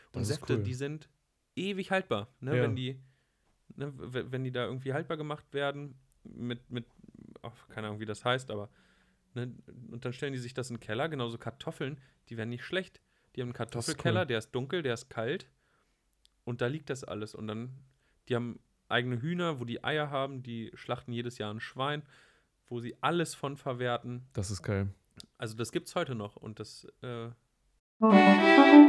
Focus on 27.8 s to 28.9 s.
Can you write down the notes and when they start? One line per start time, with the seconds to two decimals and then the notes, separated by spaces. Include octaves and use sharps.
28.02 A3
28.11 G3 D4 F#4
28.26 G3
28.42 E4 G4
28.57 C#4
28.72 D4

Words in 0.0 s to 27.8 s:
Und Säfte, cool. die sind ewig haltbar, ne? Ja. wenn die ne, wenn die da irgendwie haltbar gemacht werden mit mit ach, keine Ahnung wie das heißt, aber ne? und dann stellen die sich das in den Keller, genauso Kartoffeln, die werden nicht schlecht. Die haben einen Kartoffelkeller, cool. der ist dunkel, der ist kalt und da liegt das alles und dann die haben eigene Hühner, wo die Eier haben, die schlachten jedes Jahr ein Schwein, wo sie alles von verwerten. Das ist geil. Also das gibt es heute noch und das äh,